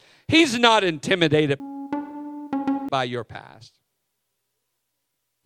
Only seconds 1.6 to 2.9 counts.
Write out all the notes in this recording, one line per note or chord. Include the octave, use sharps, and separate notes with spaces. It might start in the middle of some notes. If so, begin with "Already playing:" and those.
Already playing: C#4
D4
C#4
C#4